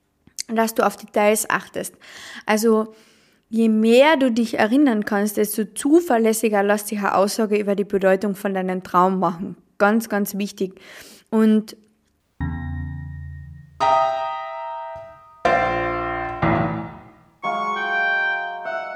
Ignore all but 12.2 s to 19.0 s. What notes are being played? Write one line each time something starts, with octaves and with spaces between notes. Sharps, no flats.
E2 C#3 A#6
E5 G5 A#5 D#6
A#1 C5 F5 A6 D7
B1 E2 A2
F#3 G#3 F5 C#6
G5
E5 F#5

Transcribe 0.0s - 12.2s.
dass du auf Details achtest. Also, Je mehr du dich erinnern kannst, desto zuverlässiger lässt sich eine Aussage über die Bedeutung von deinem Traum machen. Ganz, ganz wichtig. Und